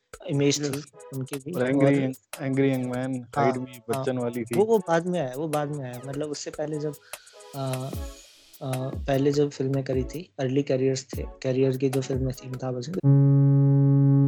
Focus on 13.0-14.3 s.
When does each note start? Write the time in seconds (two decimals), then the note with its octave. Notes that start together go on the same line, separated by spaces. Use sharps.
13.03 C#3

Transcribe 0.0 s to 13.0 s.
इमेज थी उनकी भी। Angry angry young man hide मी बच्चन वाली थी। वो वो बाद में आया वो बाद में आया। मतलब उससे पहले जब आ, पहले जो फ़िल्में करी थी अर्ली कैरियर्स थे कैरियर की जो फ़िल्में थी अमिताभ बच्चन